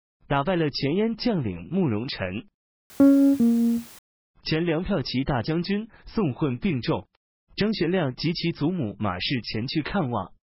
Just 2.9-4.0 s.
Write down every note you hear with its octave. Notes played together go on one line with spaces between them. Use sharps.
C#4
A#3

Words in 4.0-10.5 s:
前粮票骑大将军宋混病重。张学亮及其祖母马氏前去看望，